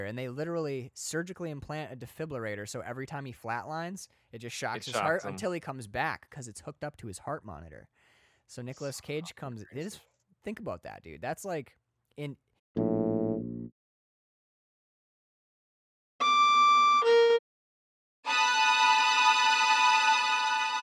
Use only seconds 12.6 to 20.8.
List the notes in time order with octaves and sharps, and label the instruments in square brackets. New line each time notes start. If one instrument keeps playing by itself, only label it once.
[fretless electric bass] A#1 [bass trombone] A2
[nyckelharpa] D6
A#4
[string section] A5 B5 D#6 F#6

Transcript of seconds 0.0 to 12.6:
And they literally surgically implant a defibrillator. So every time he flatlines, it just shocks It his heart him. until he comes back because it's hooked up to his heart monitor. So Nicolas Cage comes. It is, think about that, dude. That's like in